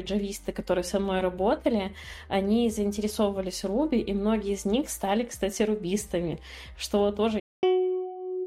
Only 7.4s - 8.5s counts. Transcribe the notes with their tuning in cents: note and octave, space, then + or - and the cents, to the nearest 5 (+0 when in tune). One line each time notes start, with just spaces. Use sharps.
F#4 -5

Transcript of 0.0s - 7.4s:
джависты, которые со мной работали, они заинтересовывались Ruby, и многие из них стали, кстати, рубистами, что тоже,